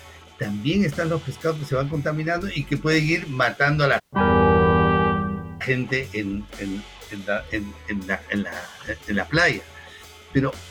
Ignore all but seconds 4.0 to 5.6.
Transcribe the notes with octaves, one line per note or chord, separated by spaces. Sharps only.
G1 E2 G3 G4 A#4 G#5 B5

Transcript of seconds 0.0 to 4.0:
También están los pescados que se van contaminando y que pueden ir matando a la